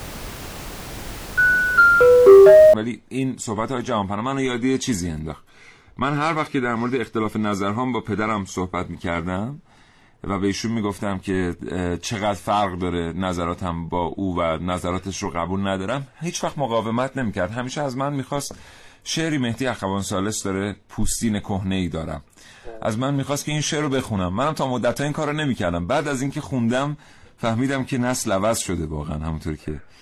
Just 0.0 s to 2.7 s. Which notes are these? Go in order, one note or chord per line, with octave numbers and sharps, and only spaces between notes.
F#6
F6
B4
G4
D#5